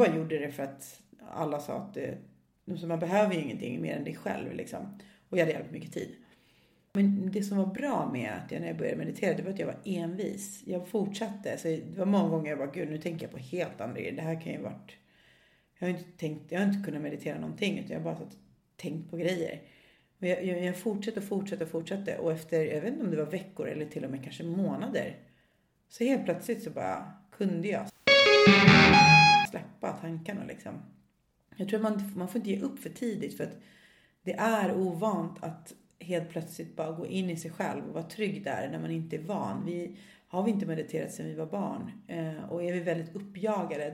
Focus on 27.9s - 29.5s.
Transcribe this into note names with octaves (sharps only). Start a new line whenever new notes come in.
C#5
G#4
G3
D#2
G#5